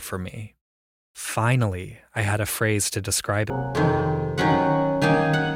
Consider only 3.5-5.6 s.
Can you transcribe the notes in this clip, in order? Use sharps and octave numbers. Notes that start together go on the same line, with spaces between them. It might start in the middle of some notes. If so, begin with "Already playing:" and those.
Already playing: C3 F#3 A#3 G#4 F#5
F2 C3 D#3
D#3 F#3 C#4 F#5
D#3 A#3 D#4 G#5
F#5